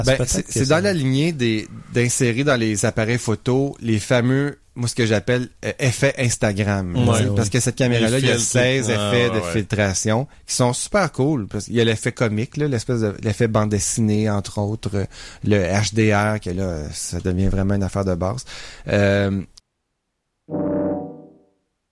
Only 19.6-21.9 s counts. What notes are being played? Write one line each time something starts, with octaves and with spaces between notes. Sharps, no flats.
F#2 D#3 G3 B3 D4